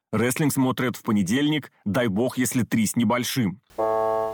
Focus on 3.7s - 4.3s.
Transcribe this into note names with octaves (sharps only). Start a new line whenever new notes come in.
A2